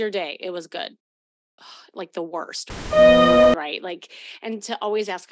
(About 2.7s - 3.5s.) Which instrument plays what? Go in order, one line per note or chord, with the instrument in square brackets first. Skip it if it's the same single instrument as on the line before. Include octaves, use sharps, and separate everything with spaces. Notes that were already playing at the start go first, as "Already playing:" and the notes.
[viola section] F3 B3 D#5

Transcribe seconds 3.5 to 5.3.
right? Like, and to always ask